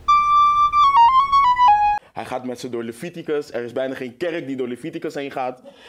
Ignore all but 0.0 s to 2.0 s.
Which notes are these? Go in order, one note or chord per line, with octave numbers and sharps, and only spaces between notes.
D6
D6
C#6
A#5
C6
C#6
C#6
B5
B5
G#5